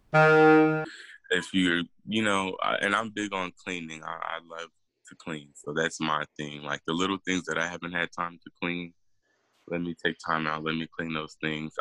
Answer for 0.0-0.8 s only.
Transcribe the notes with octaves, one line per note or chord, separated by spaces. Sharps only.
D#3